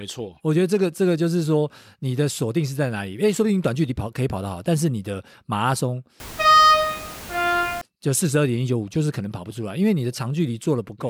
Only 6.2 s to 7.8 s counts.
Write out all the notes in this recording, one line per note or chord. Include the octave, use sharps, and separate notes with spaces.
D#5
F4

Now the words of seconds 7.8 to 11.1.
就四十二点一九五，就是可能跑不出来，因为你的长距离做的不够。